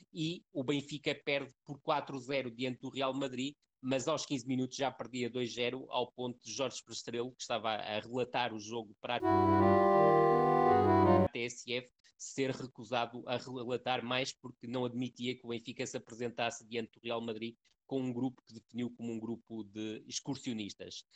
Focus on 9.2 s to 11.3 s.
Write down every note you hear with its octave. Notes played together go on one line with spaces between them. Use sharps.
G2 E4 F#4
F#4
G3 F4 G4
D#3
B3
G2 F#4 G#4
E4 F#4
F#3 D#4 F4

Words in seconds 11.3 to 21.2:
TSF, ser recusado a relatar mais porque não admitia que o Benfica se apresentasse diante do Real Madrid com um grupo que definiu como um grupo de excursionistas.